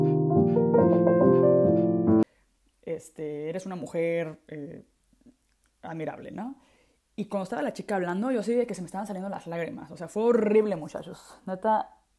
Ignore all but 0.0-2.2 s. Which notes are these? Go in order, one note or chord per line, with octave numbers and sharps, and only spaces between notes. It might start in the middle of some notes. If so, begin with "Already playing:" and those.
Already playing: C3 D#3 F4
F4
A#2 F3 G4
A#4
A#4
A2 F3 C5
C5
C5
C3 F3 C5
D5
A2 F3
A2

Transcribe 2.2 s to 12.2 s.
Este, eres una mujer eh, admirable, ¿no? Y cuando estaba la chica hablando, yo sí de que se me estaban saliendo las lágrimas. O sea, fue horrible, muchachos. Neta,